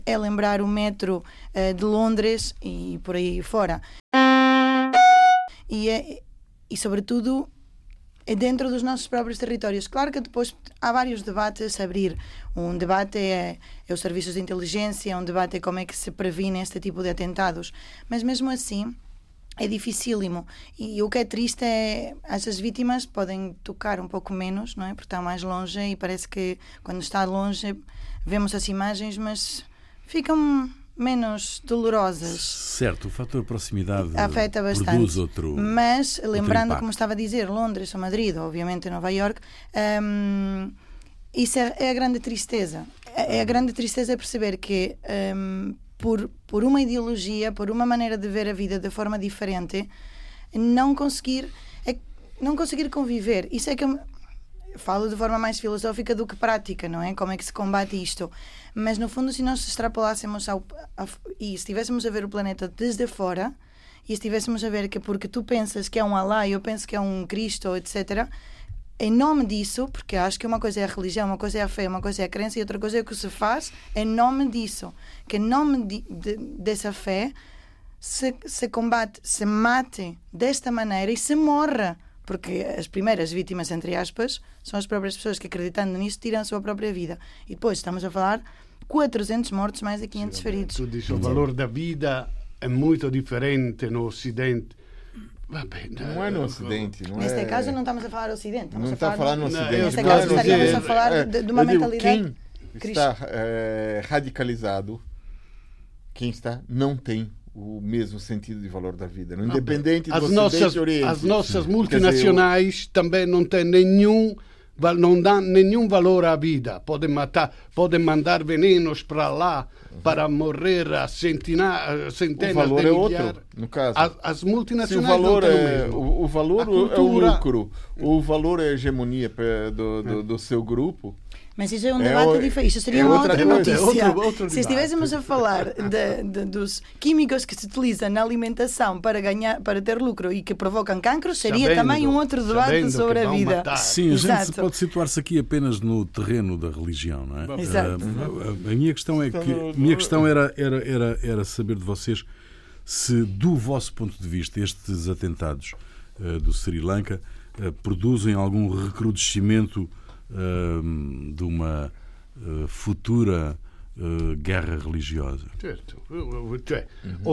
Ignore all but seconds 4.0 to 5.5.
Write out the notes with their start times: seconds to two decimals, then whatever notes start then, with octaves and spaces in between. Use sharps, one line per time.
4.14 C4
4.93 F#5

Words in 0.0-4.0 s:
é lembrar o metro uh, de Londres e por aí fora.